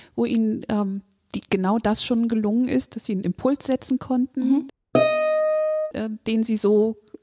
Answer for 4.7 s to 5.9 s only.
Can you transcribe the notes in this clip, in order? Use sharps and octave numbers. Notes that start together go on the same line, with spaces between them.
D#5